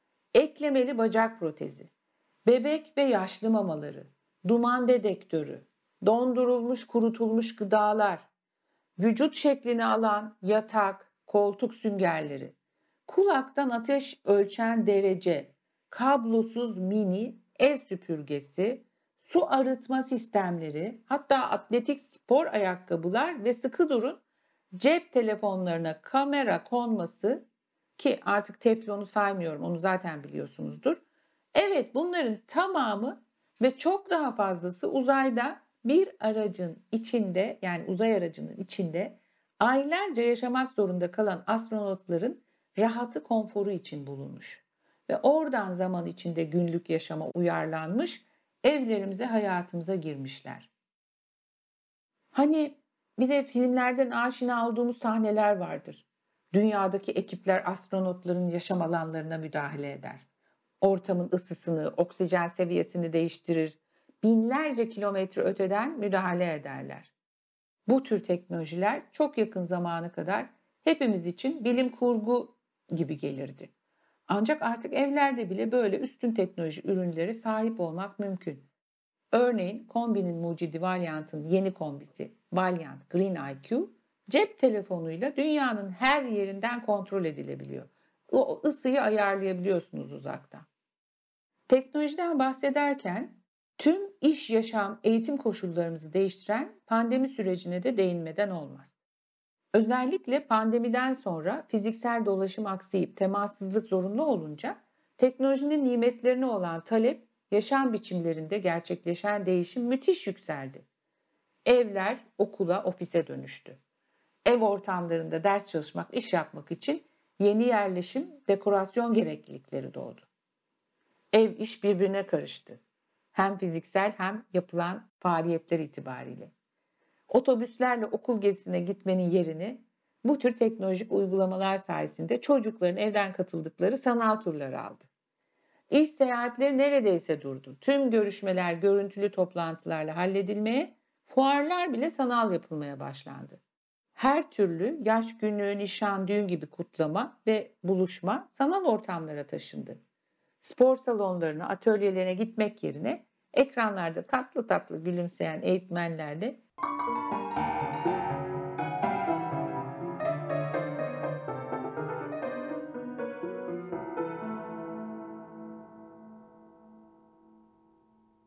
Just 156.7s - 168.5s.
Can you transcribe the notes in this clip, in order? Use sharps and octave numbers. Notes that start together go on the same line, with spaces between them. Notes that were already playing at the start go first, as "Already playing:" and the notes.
C6
D4 B5 C#6
B5 C#6
A#3
A5 B5
G3 G#5 A#5
A#5
D#2 G5 A5
C#3 A5
A#5
F#3 G5 A5
C#3
C#3
D#3 F#5 G#5
G3 F5 G5
E3 E5 F#5
C#3
C3
F3
D#5
D3 D5 E5
D3 C#5 D#5
D#3 C5 D5
B3 C#5 D#5
D#3 C5 D5
C3 G4 A4
C4 G4 A4
G4 A4
D#3 G#4 A#4
A4 B4
D4 D5
D#5
B3 C5 D5
D#4
B3
A#3 B4 C#5
F#3
F3
C2
E3 A4 B4
A3